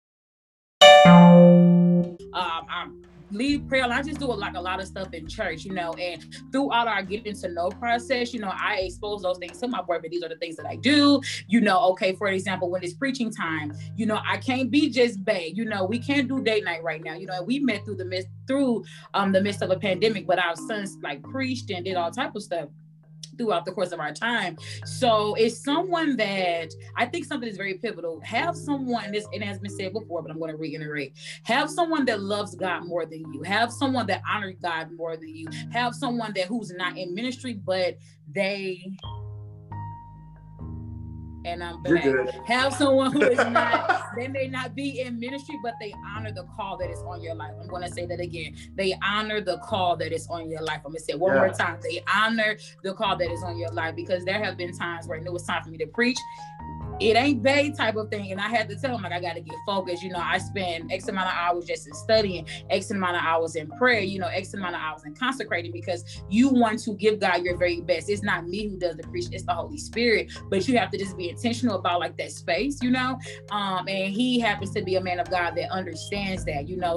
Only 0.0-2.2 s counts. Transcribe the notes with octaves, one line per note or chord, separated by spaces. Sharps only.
D5 F#5
F3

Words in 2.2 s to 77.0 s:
Um, I'm lead prayer. I just do a, like a lot of stuff in church, you know, and throughout our getting to know process, you know, I expose those things to my boyfriend. These are the things that I do, you know. Okay, for example, when it's preaching time, you know, I can't be just bae, you know, we can't do date night right now, you know. We met through the midst through um the midst of a pandemic, but our sons like preached and did all type of stuff throughout the course of our time. So it's someone that I think something is very pivotal. Have someone, this it has been said before, but I'm going to reiterate. Have someone that loves God more than you. Have someone that honors God more than you. Have someone that who's not in ministry, but they and I'm back. Have someone who is not, they may not be in ministry, but they honor the call that is on your life. I'm going to say that again. They honor the call that is on your life. I'm going to say one yeah. more time. They honor the call that is on your life because there have been times where I it was time for me to preach it ain't bae type of thing. And I had to tell him like I gotta get focused. You know, I spend X amount of hours just in studying, X amount of hours in prayer, you know, X amount of hours in consecrating because you want to give God your very best. It's not me who does the preaching, it's the Holy Spirit. But you have to just be intentional about like that space, you know. Um, and he happens to be a man of God that understands that, you know.